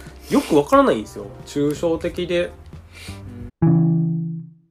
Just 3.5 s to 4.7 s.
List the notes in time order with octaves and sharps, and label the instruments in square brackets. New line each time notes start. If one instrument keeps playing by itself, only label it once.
[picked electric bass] C#3 E3